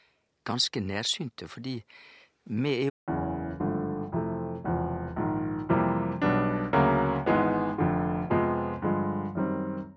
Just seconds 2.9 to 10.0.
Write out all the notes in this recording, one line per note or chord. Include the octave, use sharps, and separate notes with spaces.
F#1 E2 C#3 E3
G#1 G2 D3 F3 A3
F2 C3 E3 A3
E1 E2 C3 F3
A#1 G#2 D#3
F2 C3 E3 G3 A#3
B1 B2 G3 B3 D4
D2 C#3 F#3 A#3
G#1 G#2 E3 G#3 B3
F1 F2 D3
F2 C3 F3 G#3 B3
G2 D3 F3 G#3
F#2 D#3 G3 C4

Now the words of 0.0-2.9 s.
ganske nærsynte, fordi vi er